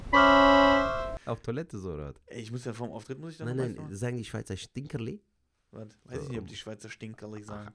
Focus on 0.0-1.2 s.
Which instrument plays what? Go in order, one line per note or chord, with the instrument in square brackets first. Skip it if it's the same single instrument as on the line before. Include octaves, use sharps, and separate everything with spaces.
[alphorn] C#4 [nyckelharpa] C5 E5 [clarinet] B5 [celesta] C#6 D6 F6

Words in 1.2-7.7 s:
Auf Toilette so, oder? ich muss ja vorm Auftritt, muss ich dann Nein, nein, sagen die Schweizer Stinkerli? Was? Weiß ich nicht, ob die Schweizer Stinkerli Ach, sagen.